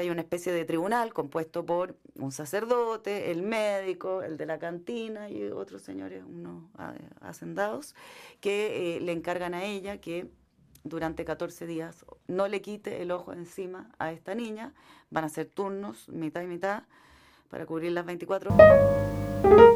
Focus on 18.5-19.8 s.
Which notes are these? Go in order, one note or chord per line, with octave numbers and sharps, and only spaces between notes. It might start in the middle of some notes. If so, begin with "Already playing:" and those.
Already playing: G#1 G2
D#5
C#5
G4
G#4
A#4